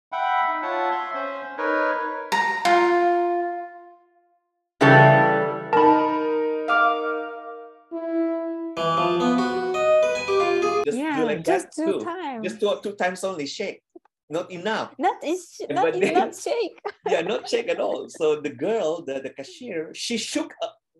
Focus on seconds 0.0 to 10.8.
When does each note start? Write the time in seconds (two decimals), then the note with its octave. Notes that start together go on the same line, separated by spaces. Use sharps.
0.12 E5 F#5 G5 B5
0.48 D#4
0.62 F4 C#5 E5 F#5 A5
0.91 E5 C6
1.14 C#4 C5
1.57 D#4 A#4 B4 C#5
2.32 A#5
2.65 F4
4.81 C#3 E3 G3 A4
5.73 D#4 A#4 A5 B5
6.68 F5 D6
7.93 E4
8.77 E3
8.97 F3
9.20 B3
9.38 F#4
9.74 D#5
10.03 B4
10.15 G#5
10.28 G4
10.40 F4
10.62 G#4